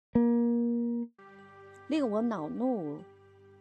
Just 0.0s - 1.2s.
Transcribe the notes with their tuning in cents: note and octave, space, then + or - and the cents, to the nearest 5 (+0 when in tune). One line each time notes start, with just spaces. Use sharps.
A#3 +25